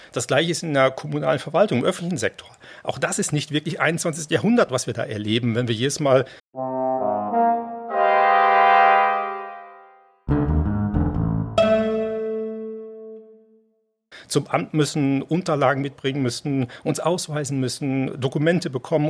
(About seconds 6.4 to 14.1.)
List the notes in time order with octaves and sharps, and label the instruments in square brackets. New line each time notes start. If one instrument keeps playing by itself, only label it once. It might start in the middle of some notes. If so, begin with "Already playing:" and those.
[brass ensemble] C3
G#2
A#3
[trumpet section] G#3 G4 B4 C5 D#5 F5
[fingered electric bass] C#2 D3
D#2
G#2
E1 D3
A1
[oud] A3 E5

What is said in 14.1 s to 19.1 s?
zum Amt müssen, Unterlagen mitbringen müssen, uns ausweisen müssen, Dokumente bekommen.